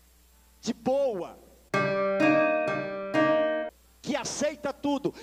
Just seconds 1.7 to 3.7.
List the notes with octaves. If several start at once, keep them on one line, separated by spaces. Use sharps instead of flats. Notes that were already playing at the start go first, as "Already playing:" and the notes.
G3
A#3 D#4
G3
A#3 D#4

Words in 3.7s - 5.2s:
que aceita tudo.